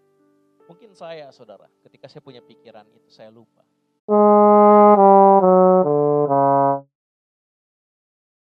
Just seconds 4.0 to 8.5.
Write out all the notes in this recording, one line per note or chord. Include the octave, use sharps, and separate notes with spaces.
G#3
G3
F#3
D3
C#3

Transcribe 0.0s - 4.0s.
Mungkin saya, saudara, ketika saya punya pikiran itu, saya lupa.